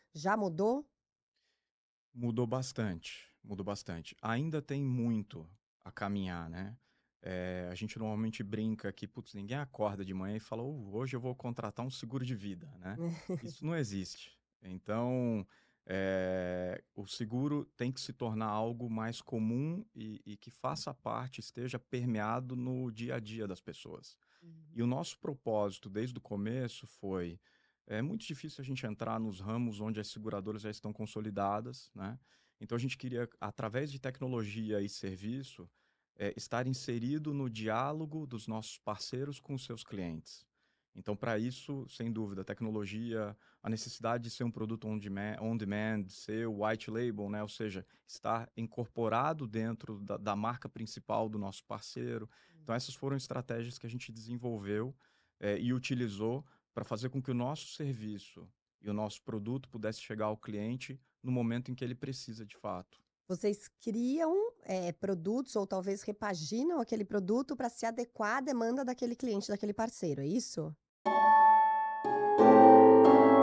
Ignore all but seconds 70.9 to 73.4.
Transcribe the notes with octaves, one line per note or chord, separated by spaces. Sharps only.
E5 A5 C#6
G#4
A2 C4 G4 A#4
C#4 E5 F5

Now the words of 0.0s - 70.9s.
já mudou? Mudou bastante, mudou bastante. Ainda tem muito a caminhar, né? É, a gente normalmente brinca que, putz, ninguém acorda de manhã e fala, oh, hoje eu vou contratar um seguro de vida, né? Isso não existe. Então, é, o seguro tem que se tornar algo mais comum e, e, que faça parte, esteja permeado no dia a dia das pessoas. Uhum. E o nosso propósito desde o começo foi: é muito difícil a gente entrar nos ramos onde as seguradoras já estão consolidadas, né? Então a gente queria, através de tecnologia e serviço, é, estar inserido no diálogo dos nossos parceiros com os seus clientes. Então, para isso, sem dúvida, a tecnologia, a necessidade de ser um produto on demand, on ser white label, né? ou seja, estar incorporado dentro da, da marca principal do nosso parceiro. Então, essas foram estratégias que a gente desenvolveu é, e utilizou para fazer com que o nosso serviço e o nosso produto pudesse chegar ao cliente no momento em que ele precisa de fato. Vocês criam é, produtos ou talvez repaginam aquele produto para se adequar à demanda daquele cliente, daquele parceiro, é isso?